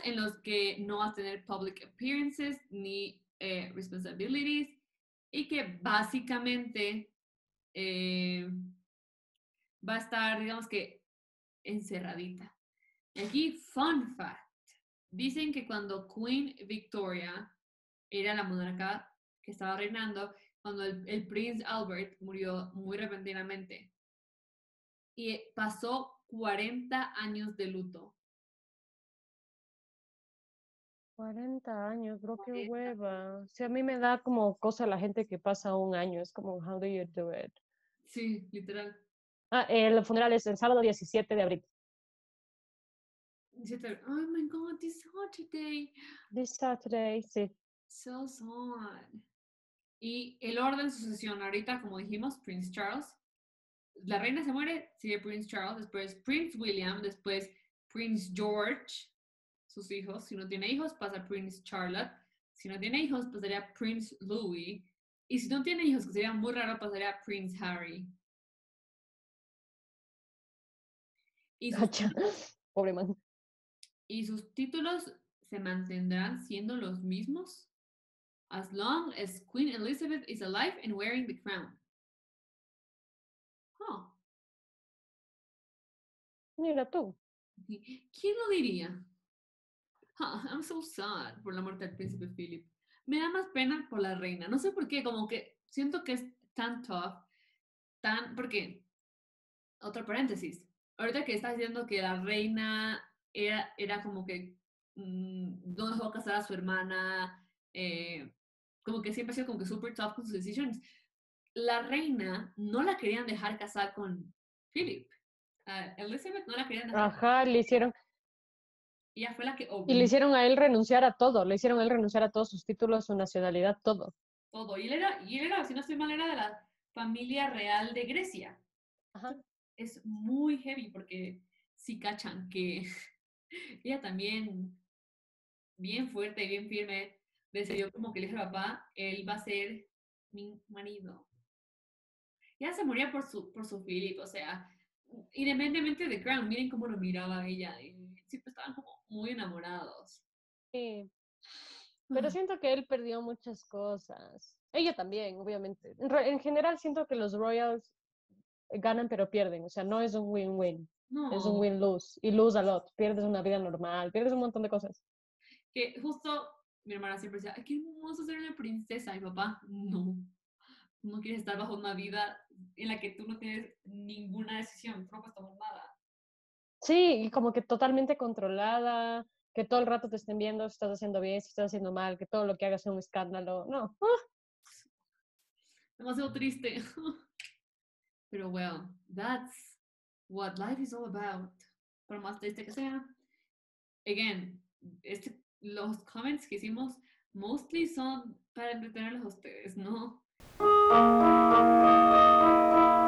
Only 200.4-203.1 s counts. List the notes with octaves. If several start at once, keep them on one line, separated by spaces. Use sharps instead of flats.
G#4
A#3
E4
A#3
D#5
D#5
E4
E4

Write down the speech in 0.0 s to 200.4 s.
en los que no va a tener public appearances ni eh, responsibilities y que básicamente eh, va a estar, digamos que, encerradita. Y aquí, fun fact. Dicen que cuando Queen Victoria era la monarca que estaba reinando, cuando el, el Prince Albert murió muy repentinamente. Y pasó 40 años de luto. 40 años, bro, qué 40. hueva. Si a mí me da como cosa la gente que pasa un año, es como, how do you do it? Sí, literal. Ah, el funeral es el sábado 17 de abril. Oh my god, this Saturday. This Saturday, sí. So sad. Y el orden de sucesión, ahorita, como dijimos, Prince Charles. La reina se muere, sigue Prince Charles, después Prince William, después Prince George, sus hijos. Si no tiene hijos, pasa Prince Charlotte. Si no tiene hijos, pasaría Prince Louis. Y si no tiene hijos, que sería muy raro, pasaría Prince Harry. Y sus. Pobre man. y sus títulos se mantendrán siendo los mismos as long as Queen Elizabeth is alive and wearing the crown. Huh. Mira tú. ¿Quién lo diría? Ah, I'm so sad por la muerte del príncipe Philip. Me da más pena por la reina. No sé por qué, como que siento que es tan tough, tan, porque, otro paréntesis, ahorita que estás diciendo que la reina era, era como que mm, no dejó casar a su hermana, eh, como que siempre ha sido como que super tough con sus decisiones. La reina no la querían dejar casar con Philip. A Elizabeth no la querían dejar. Ajá, le hicieron, Ella fue la que y le hicieron a él renunciar a todo, le hicieron a él renunciar a todos sus títulos, su nacionalidad, todo. todo. Y él era, y él era, si no estoy mal, era de la familia real de Grecia. Ajá. Es muy heavy porque sí cachan que ella también, bien fuerte y bien firme, decidió como que le dijo al papá, él va a ser mi marido. Ella se moría por su, por su Philip, o sea, independientemente de Crown, miren cómo lo miraba ella, y siempre estaban como muy enamorados. Sí. Pero Ah, siento que él perdió muchas cosas. Ella también, obviamente. En general siento que los Royals ganan pero pierden, o sea, no es un win-win, es un no, win-lose y lose a lot. Pierdes una vida normal, pierdes un montón de cosas. que justo mi hermana siempre decía, ay, qué hermoso ser una princesa. Y papá, no, no quieres estar bajo una vida en la que tú no tienes ninguna decisión, tú no puedes tomar nada. Sí, y como que totalmente controlada, que todo el rato te estén viendo si estás haciendo bien, si estás haciendo mal, que todo lo que hagas sea un escándalo. No, ah, Demasiado triste. Pero well, that's what life is all about. Por más triste que sea. Again, este, los comments que hicimos mostly son para entretenerlos a ustedes, ¿no?